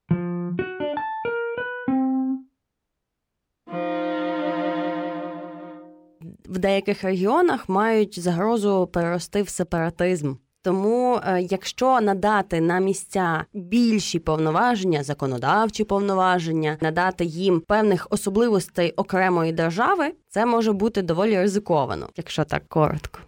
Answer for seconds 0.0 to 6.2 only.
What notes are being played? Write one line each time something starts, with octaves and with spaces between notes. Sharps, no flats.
F3
F#4
D4
A5
A#4
B4
C4
F3 D#4